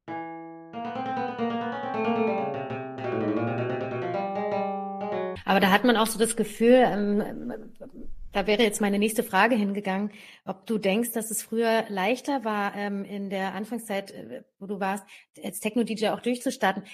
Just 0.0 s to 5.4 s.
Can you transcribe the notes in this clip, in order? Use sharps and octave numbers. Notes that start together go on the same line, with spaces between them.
E3
A#3
B3
C4
C4
B3
B3
A#3
A#3
B3
C#4
C4
A3
A#3
A3
G3
C#3
C3
C3
C3
B2
A2
G#2
A2
A#2
C3
B2
C3
C3
B2
F3
G3
G#3
G3
G#3
F#3